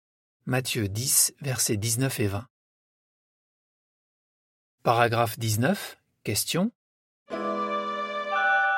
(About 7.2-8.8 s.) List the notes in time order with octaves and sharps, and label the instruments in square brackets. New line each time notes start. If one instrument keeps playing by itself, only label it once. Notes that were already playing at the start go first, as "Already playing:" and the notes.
[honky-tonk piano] G#3 B3 E4 [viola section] D5
[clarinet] G5 [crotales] D6 E6 F#6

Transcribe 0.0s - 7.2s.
Matthieu 10, versets 19 et 20. Paragraphe 19. Question.